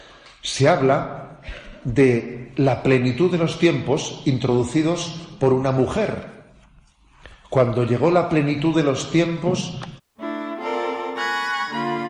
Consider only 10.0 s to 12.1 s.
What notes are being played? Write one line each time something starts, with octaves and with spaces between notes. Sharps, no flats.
A3 D4 E4
C4 F4 A4 A#4 D5
G#5 B5 C#6 F#6 G#6 A#6
D3 A#3 F4 B5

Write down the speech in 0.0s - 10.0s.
se habla de la plenitud de los tiempos introducidos por una mujer. Cuando llegó la plenitud de los tiempos,